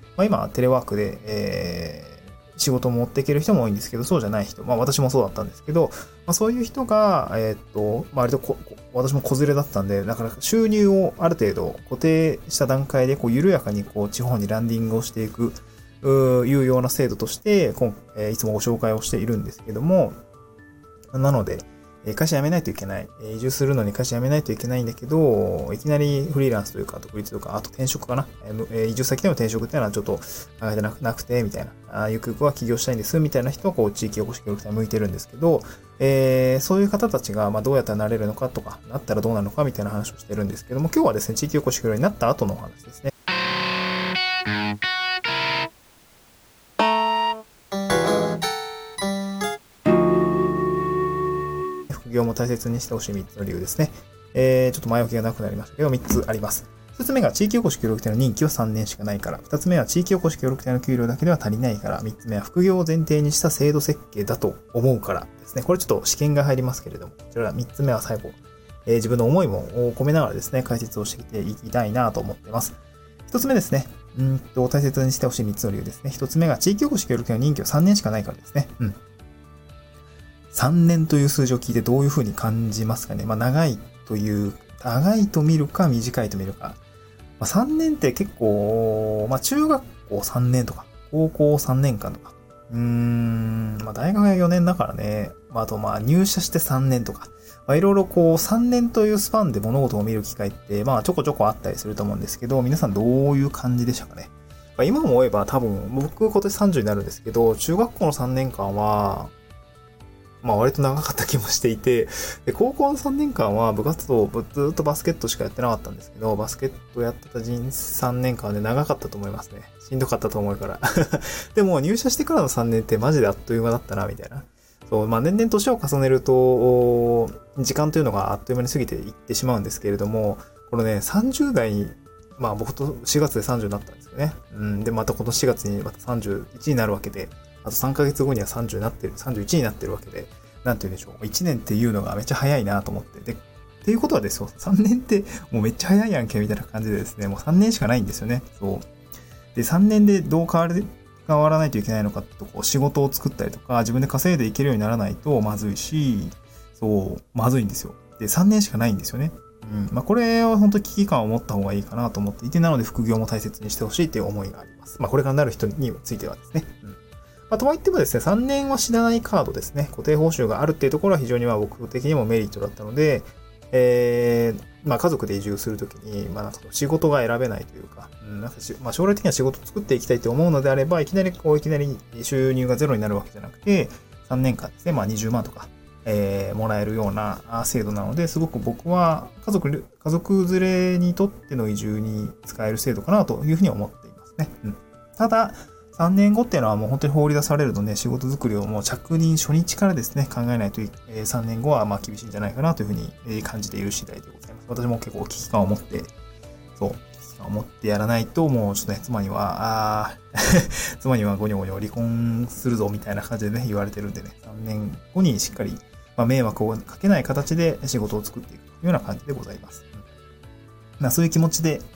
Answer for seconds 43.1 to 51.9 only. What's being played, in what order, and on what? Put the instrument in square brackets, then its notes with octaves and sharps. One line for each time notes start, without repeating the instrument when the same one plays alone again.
[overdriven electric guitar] F#3 C5
F#4
G#2
F#4
E4 A#4
[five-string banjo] A3 [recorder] A#5
[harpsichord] G3
E2 C3 F#4 B4 F5 G#5
A1 F2 E3 G#3 G#5
A4 F#5 G5 A#5
G3 B5
G#4 F5
[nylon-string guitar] D2 [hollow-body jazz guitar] F3 D#4 [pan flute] F#4